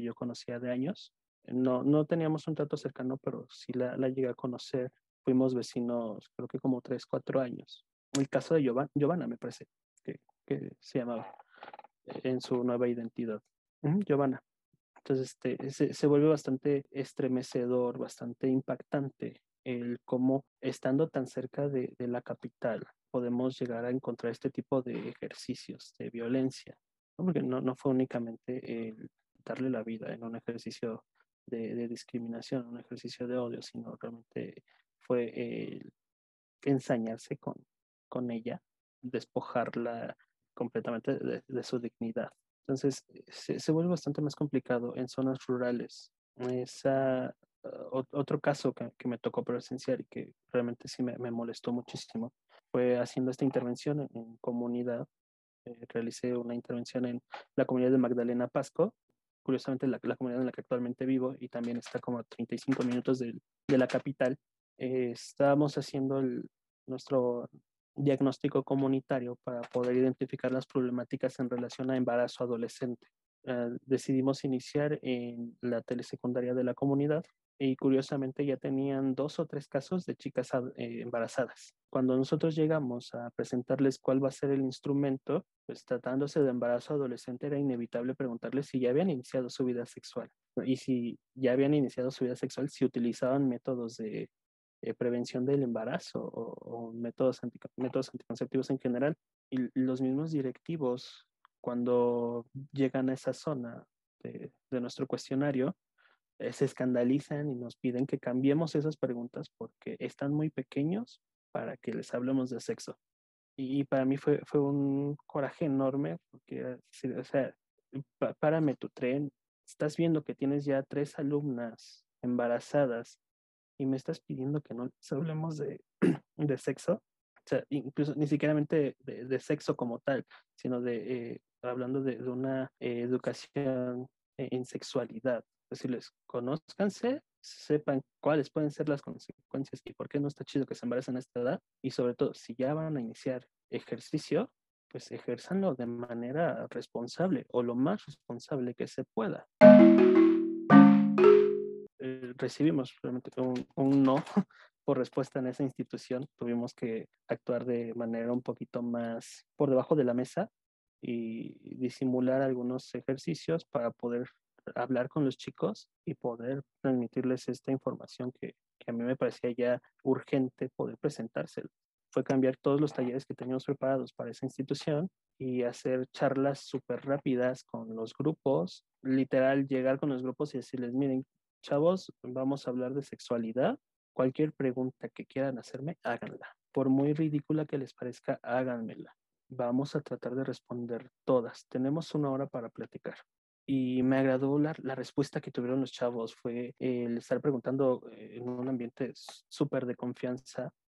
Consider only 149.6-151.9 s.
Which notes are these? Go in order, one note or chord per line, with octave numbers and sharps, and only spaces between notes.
D#3 G#3 B3 D#5
E4
F#4
E4
D#3 G#3 C#4
F#4
G#4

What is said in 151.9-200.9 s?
Eh, recibimos realmente un, un, no por respuesta en esa institución. Tuvimos que actuar de manera un poquito más por debajo de la mesa y disimular algunos ejercicios para poder hablar con los chicos y poder transmitirles esta información que, a mí me parecía ya urgente poder presentárselo. Fue cambiar todos los talleres que teníamos preparados para esa institución y hacer charlas súper rápidas con los grupos, literal llegar con los grupos y decirles, miren, chavos, vamos a hablar de sexualidad, cualquier pregunta que quieran hacerme, háganla. Por muy ridícula que les parezca, háganmela. Vamos a tratar de responder todas. Tenemos una hora para platicar. Y me agradó la, respuesta que tuvieron los chavos. Fue el estar preguntando eh, en un ambiente súper de confianza,